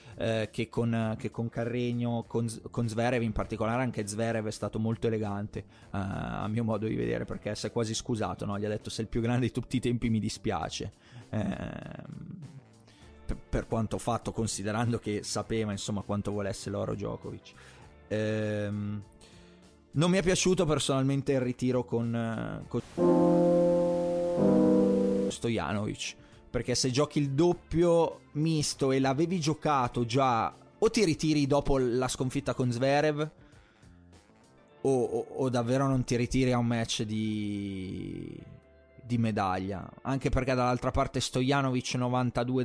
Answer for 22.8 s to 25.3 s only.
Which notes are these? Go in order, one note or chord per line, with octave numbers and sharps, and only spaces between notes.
F3 C4 D#4
D#3 G3 B3 D#4